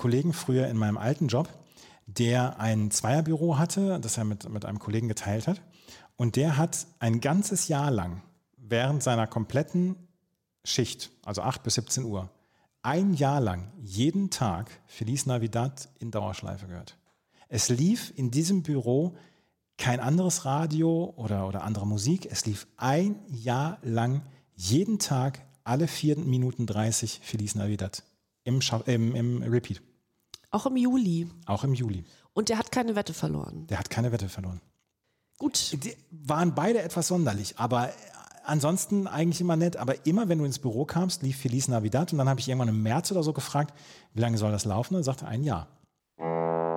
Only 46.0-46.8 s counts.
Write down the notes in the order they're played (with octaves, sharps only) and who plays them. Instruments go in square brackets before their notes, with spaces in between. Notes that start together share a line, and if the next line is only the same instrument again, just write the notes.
[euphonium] E2 [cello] E3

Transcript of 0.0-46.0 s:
Kollegen früher in meinem alten Job, der ein Zweierbüro hatte, das er mit, mit einem Kollegen geteilt hat. Und der hat ein ganzes Jahr lang während seiner kompletten Schicht, also 8 bis 17 Uhr, ein Jahr lang jeden Tag Feliz Navidad in Dauerschleife gehört. Es lief in diesem Büro kein anderes Radio oder, oder andere Musik. Es lief ein Jahr lang jeden Tag alle 4 Minuten 30 Feliz Navidad im, Scha im, im Repeat. Auch im Juli. Auch im Juli. Und der hat keine Wette verloren. Der hat keine Wette verloren. Gut. Die waren beide etwas sonderlich, aber ansonsten eigentlich immer nett. Aber immer, wenn du ins Büro kamst, lief Feliz Navidad und dann habe ich irgendwann im März oder so gefragt, wie lange soll das laufen? Und er sagte ein Jahr.